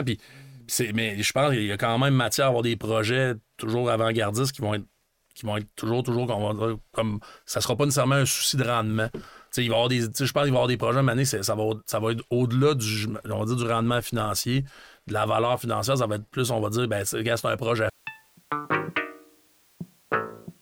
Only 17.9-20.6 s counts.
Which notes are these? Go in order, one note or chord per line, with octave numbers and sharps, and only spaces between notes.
A5
D3
G#1 D#3 G3 C#4 F#4 G4
D4 D#4 F#4 A#4 D#5 E5
A1 G#2 G#3 A3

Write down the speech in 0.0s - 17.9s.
Puis, mais je pense qu'il y a quand même matière à avoir des projets toujours avant-gardistes qui vont être qui vont être toujours, toujours, comme ça sera pas nécessairement un souci de rendement. Tu sais, il va y avoir des, tu sais, je pense qu'il va y avoir des projets, mais ça va, ça va être au-delà du, on va dire, du rendement financier, de la valeur financière, ça va être plus, on va dire, ben, c'est un projet